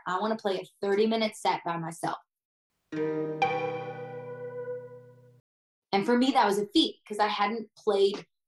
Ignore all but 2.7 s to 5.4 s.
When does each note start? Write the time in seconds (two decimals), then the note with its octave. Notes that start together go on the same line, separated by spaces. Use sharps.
2.92 D#3 G3 D#4
3.42 B2 G3 B3 B4 G5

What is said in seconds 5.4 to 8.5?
And for me, that was a feat because I hadn't played